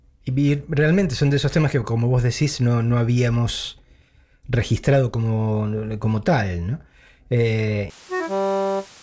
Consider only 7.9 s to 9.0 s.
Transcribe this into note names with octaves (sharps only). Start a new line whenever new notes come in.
F#4
E4
G3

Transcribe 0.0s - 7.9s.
y realmente son de esos temas que, como vos decís, no, no habíamos registrado como, como tal, ¿no? Eh,